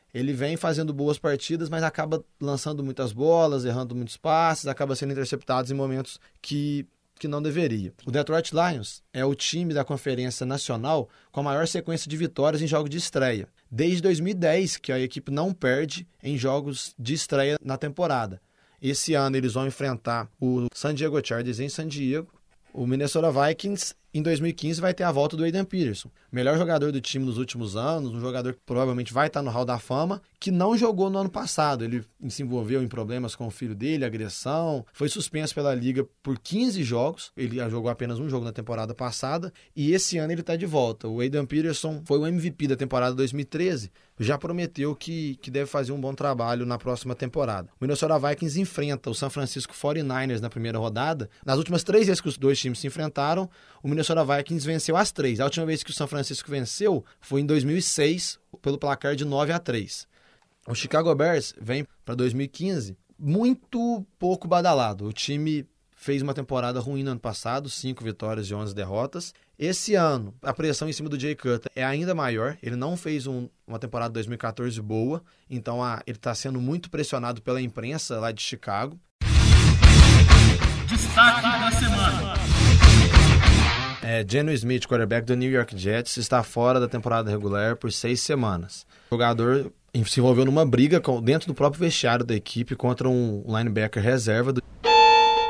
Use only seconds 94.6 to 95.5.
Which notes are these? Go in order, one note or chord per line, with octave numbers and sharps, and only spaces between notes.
A#4 A5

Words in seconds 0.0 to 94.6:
Ele vem fazendo boas partidas, mas acaba lançando muitas bolas, errando muitos passes, acaba sendo interceptado em momentos que, que não deveria. O Detroit Lions é o time da Conferência Nacional com a maior sequência de vitórias em jogos de estreia. Desde 2010 que a equipe não perde em jogos de estreia na temporada. Esse ano eles vão enfrentar o San Diego Chargers em San Diego. O Minnesota Vikings em 2015 vai ter a volta do Aidan Peterson, melhor jogador do time nos últimos anos, um jogador que provavelmente vai estar no Hall da Fama, que não jogou no ano passado. Ele se envolveu em problemas com o filho dele, agressão, foi suspenso pela liga por 15 jogos. Ele jogou apenas um jogo na temporada passada e esse ano ele está de volta. O Aidan Peterson foi o MVP da temporada 2013, já prometeu que, que deve fazer um bom trabalho na próxima temporada. O Minnesota Vikings enfrenta o San Francisco 49ers na primeira rodada. Nas últimas três vezes que os dois times se enfrentaram, o Minnesota Vikings venceu as três. A última vez que o São Francisco venceu foi em 2006, pelo placar de 9 a 3. O Chicago Bears vem para 2015 muito pouco badalado. O time fez uma temporada ruim no ano passado, 5 vitórias e 11 derrotas. Esse ano, a pressão em cima do Jay Cutler é ainda maior. Ele não fez um, uma temporada 2014 boa, então a, ele está sendo muito pressionado pela imprensa lá de Chicago. Destaque da semana. É, Geno Smith, quarterback do New York Jets, está fora da temporada regular por seis semanas. O jogador se envolveu numa briga dentro do próprio vestiário da equipe contra um linebacker reserva do